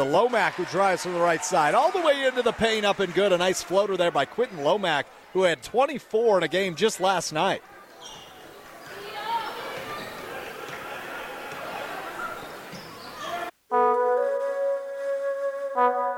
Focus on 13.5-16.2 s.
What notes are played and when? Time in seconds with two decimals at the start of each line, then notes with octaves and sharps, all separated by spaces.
13.71 B3 A4
13.94 B4
14.17 C#5
14.40 C#5
15.77 B3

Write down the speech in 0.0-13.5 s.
to Lomac, who drives from the right side, all the way into the paint, up and good. A nice floater there by Quentin Lomac, who had 24 in a game just last night.